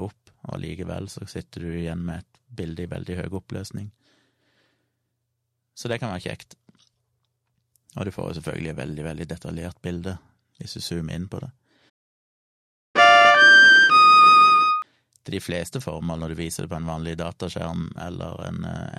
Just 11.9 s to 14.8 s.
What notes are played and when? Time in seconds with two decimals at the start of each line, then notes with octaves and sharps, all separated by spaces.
12.96 D5 F5
13.37 G6
13.92 D#6